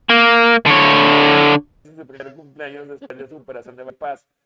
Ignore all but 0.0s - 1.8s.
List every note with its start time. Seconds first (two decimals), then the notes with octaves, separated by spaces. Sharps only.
0.10 A#3
0.66 D3 C#5